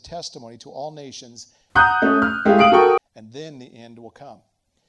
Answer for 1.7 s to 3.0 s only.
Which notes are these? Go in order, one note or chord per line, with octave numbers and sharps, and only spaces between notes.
F#5 A#5 D#6 F#6 G6
A3 C#4
F6
G#3 A3 E4 G4 G#4 F5
F5 D#6 D7 F#7
F#4 A4 A#4 G5 C#6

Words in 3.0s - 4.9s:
and then the end will come.